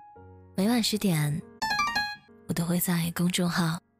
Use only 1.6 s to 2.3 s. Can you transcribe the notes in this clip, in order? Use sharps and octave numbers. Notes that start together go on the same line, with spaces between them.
A5
G#5
D6
A#5
G#5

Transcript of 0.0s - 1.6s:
每晚十点，